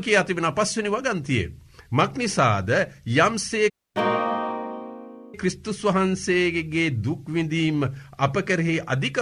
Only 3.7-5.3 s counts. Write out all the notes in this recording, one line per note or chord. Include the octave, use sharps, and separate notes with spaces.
A#3 C4 D#4 F#4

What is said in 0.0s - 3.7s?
කිය තිබෙන පස්වනි වගන්තියේ. මක්නිසාද යම්සේ